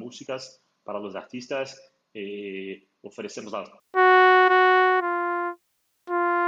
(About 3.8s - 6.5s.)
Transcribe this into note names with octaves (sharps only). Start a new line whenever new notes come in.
F#4
F#4
F4
F4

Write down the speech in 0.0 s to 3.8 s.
músicas para os artistas. E oferecemos a